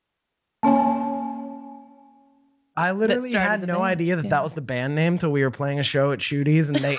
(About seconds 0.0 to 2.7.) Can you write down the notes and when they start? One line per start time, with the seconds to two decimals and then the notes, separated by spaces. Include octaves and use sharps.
0.63 A#3 C#4 C#5 G#5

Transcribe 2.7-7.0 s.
I that literally started had the no band. idea that Yeah. that was the band name till we were playing a show at Shooties and they